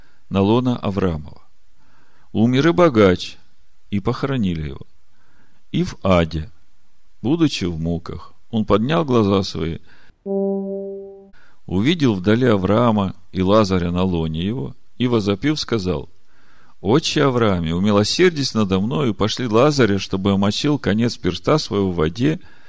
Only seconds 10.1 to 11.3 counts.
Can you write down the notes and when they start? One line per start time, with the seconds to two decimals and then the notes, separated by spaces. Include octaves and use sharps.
10.27 G3